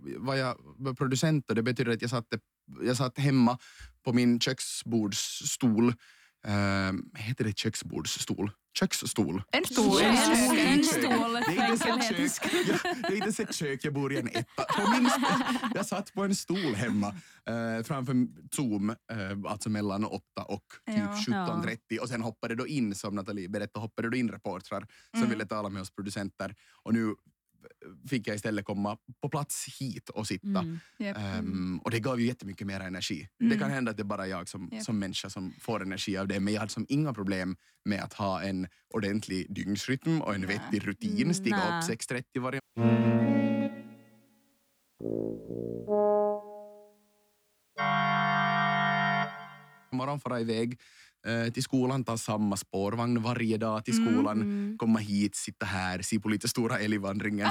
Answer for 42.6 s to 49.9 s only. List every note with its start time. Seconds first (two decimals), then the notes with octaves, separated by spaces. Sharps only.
42.78 A#2 A3
43.20 C#4
45.00 A1
45.46 A#1
45.88 G#3
47.78 D3 G3 F5 C#6 G6 A#6